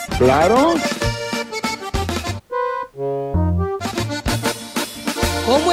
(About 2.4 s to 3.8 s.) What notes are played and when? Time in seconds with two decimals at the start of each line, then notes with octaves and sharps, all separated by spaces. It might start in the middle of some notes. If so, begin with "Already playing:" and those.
2.52 B4 C5
2.96 C#3
3.34 F2 D#4
3.58 G4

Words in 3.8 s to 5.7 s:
Como